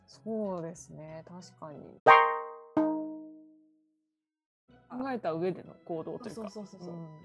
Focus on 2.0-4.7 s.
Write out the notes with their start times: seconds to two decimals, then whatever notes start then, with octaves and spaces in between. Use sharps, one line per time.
2.06 A#4 D#5 G5 A#5 C6 C#6
2.77 D#4